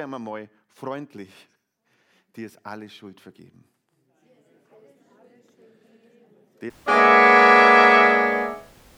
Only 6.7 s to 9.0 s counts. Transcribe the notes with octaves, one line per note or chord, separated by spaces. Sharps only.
G#3 A#3 B3 D4 C#5 E5